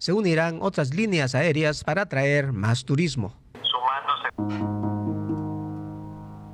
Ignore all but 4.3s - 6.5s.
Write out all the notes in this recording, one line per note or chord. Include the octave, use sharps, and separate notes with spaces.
G#2
G#2
G#2
D#3
D#3